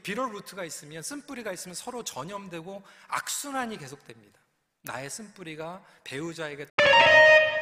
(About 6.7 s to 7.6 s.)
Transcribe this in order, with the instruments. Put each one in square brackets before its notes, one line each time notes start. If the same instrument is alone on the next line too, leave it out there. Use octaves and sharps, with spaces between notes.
[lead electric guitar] D5
C#5
A#5
E5
D#5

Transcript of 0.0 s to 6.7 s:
비럴 루트가 있으면 쓴뿌리가 있으면 서로 전염되고 악순환이 계속됩니다. 나의 쓴뿌리가 배우자에게